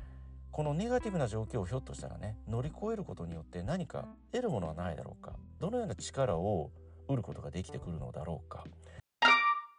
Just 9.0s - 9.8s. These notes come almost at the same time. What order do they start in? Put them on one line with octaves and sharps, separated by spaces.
A#5 F6 D6